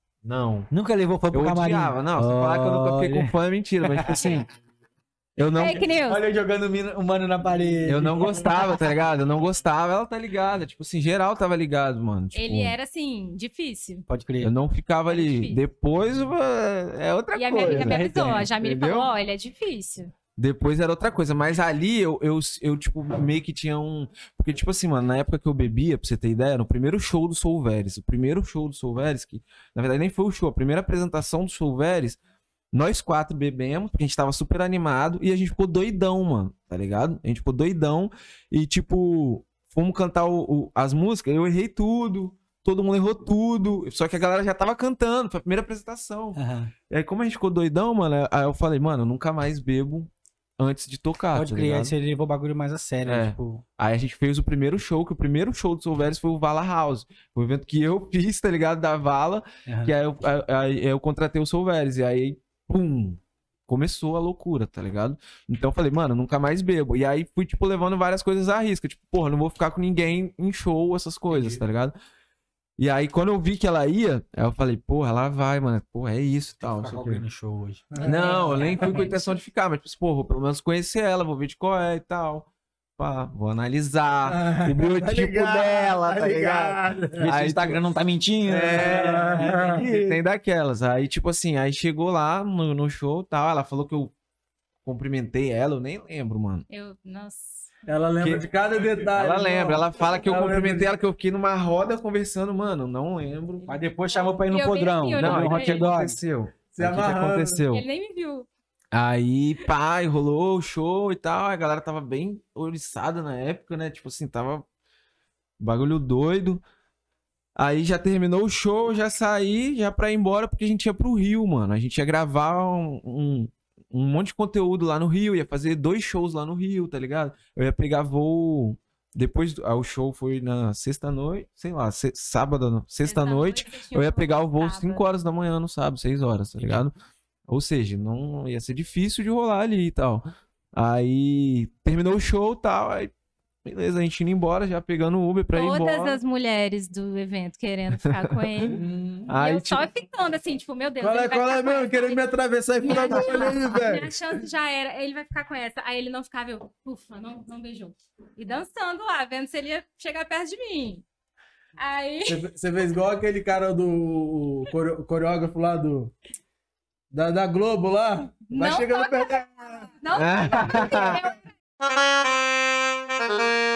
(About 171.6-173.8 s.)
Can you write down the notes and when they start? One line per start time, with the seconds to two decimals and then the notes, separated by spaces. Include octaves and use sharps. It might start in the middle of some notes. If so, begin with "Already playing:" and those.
171.82 C#4
171.89 C4
171.96 C#4
172.24 C4
173.09 C4
173.19 A#3
173.28 G#3
173.38 A#3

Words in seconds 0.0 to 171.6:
Não. Nunca levou fã pro Eu camarim? odiava, não, se falar que eu nunca fiquei com fã é mentira, mas tipo assim, eu não Fake news. Olha eu jogando o o mano na parede. Eu não gostava, tá ligado? Eu não gostava, ela tá ligada. Tipo assim, geral tava ligado, mano. Tipo, Ele era, assim, difícil. Pode crer. Eu não ficava Era ali. difícil. Depois é outra E a minha coisa. amiga me avisou. A Jamile falou, ó, ele é difícil. Depois era outra coisa. Mas ali eu, eu, eu, tipo, meio que tinha um. Porque, tipo assim, mano, na época que eu bebia, pra você ter ideia, no primeiro show do Soul Veres, o primeiro show do Soul Veres, que na verdade nem foi o show, a primeira apresentação do Soul Veres, nós quatro bebemos, porque a gente tava super animado e a gente ficou doidão, mano, tá ligado? A gente ficou doidão e, tipo, fomos cantar o- o- as músicas, eu errei tudo. Todo mundo errou tudo. Só que a galera já tava cantando. Foi a primeira apresentação. Aham. E aí, como a gente ficou doidão, mano, aí eu falei, mano, eu nunca mais bebo antes de tocar. Pode tá crer, aí você levou o bagulho mais a sério. É. Tipo, Aí a gente fez o primeiro show, que o primeiro show do Soul Veres foi o Vala House. Foi um evento que eu fiz, tá ligado? Da Vala. aham. Que aí eu, aí- eu contratei o Soul Veres. E aí, pum, começou a loucura, tá ligado? Então eu falei, mano, nunca mais bebo. E aí fui, tipo, levando várias coisas à risca. Tipo, porra, não vou ficar com ninguém em show, essas coisas, Entendi. tá ligado? E aí, quando eu vi que ela ia, aí eu falei, porra, ela vai, mano. Porra, é isso e tal. não no show hoje. Não, eu nem fui com a intenção de ficar, mas, tipo, porra, vou pelo menos conhecer ela, vou ver de qual é e tal. Pá, vou analisar o biotipo dela, tá ligado? Ver se o Aí, Instagram não tá mentindo. É, tem daquelas. Aí, tipo assim, aí chegou lá no, no show e tal, ela falou que eu cumprimentei ela, eu nem lembro, mano. Eu, nossa. Ela lembra Que- de cada detalhe. Ela lembra, ela fala que eu Ela lembra cumprimentei ela, que eu fiquei numa roda conversando, mano, não lembro. Mas depois chamou pra ir no Eu vi podrão. aqui, eu Não, não no vi. hot O que dog. aconteceu? Se Aí, o que que amarrando. aconteceu? Ele nem me viu. Aí, pai, rolou o show e tal. A galera tava bem oriçada na época, né? Tipo assim, tava bagulho doido. Aí já terminou o show, já saí, já pra ir embora, porque a gente ia pro Rio, mano. A gente ia gravar um, um, um monte de conteúdo lá no Rio, ia fazer dois shows lá no Rio, tá ligado? Eu ia pegar voo. Depois, do- ah, o show foi na sexta-noite, sei lá, se- sábado, sexta-noite. Eu ia pegar o voo sábado. 5 horas da manhã no sábado, 6 horas, tá ligado? Ou seja, não ia ser difícil de rolar ali e tal. Aí terminou o show e tal, aí beleza, a gente indo embora, já pegando o Uber pra ir Todas embora. as mulheres do evento querendo ficar com ele. Hum. e Aí, eu tipo, só ficando assim, tipo, meu Deus. Qual é, ele vai qual é ficar com mesmo? essa. Querendo me atravessar e meu olho aí, velho. Minha chance já era, ele vai ficar com essa. Aí ele não ficava, eu, ufa, não, não beijou. E dançando lá, vendo se ele ia chegar perto de mim. Aí. Você- fez igual aquele cara do coreógrafo lá do. Da, da Globo lá. Vai Não chegando perto. Não, Ah. eu era